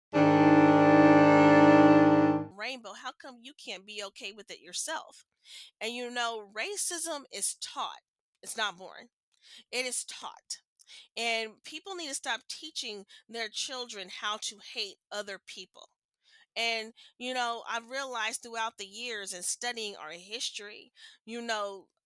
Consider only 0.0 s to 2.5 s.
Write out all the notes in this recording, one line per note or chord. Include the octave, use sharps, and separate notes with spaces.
G#2 D#3 D4